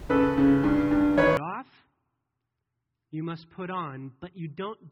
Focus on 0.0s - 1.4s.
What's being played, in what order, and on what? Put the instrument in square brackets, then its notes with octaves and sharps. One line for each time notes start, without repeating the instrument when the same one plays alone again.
[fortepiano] C#3 A4 B4
C#3
G2
G2
D#3 B4 C#5